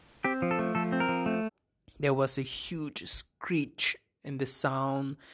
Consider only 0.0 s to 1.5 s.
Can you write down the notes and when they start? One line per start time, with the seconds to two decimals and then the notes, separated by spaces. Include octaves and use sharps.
0.24 C4 G4
0.42 F3
0.51 A4
0.59 A3
0.75 F3 A4
0.92 C4
1.00 A#4
1.09 F3
1.26 A3